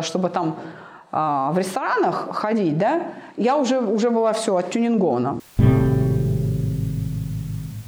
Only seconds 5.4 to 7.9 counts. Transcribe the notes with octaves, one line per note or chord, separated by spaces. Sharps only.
G#1 A2 C3 G3